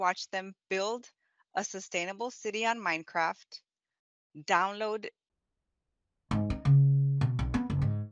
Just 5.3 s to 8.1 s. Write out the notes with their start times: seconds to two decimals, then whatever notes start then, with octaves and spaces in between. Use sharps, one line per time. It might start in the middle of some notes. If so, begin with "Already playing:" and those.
6.31 G#2
6.50 D#4
6.65 C#3
7.21 B2
7.39 B1
7.54 B3
7.70 F#1
7.82 G#2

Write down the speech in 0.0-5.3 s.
watch them build a sustainable city on Minecraft, download